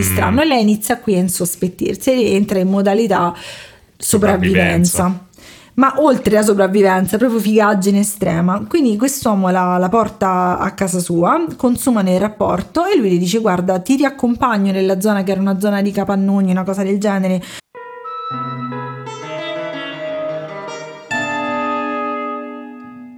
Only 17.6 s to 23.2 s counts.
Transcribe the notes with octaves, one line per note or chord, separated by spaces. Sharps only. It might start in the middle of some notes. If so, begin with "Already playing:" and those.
A#4 B4
E6
C3 B3
G#4 B4
A4
D#3
E4
E3
C#4
D#3
G#2
D#3
G3
A#4
B3 D4 G#4 E5 F5 A5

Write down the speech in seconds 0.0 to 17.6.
Mm. strano e lei inizia qui a insospettirsi e entra in modalità sopravvivenza. Sopravvivenza. Ma oltre la sopravvivenza, proprio figaggine estrema. Quindi quest'uomo la, la porta a casa sua, consumano il rapporto e lui le dice: Guarda, ti riaccompagno nella zona che era una zona di capannoni, una cosa del genere,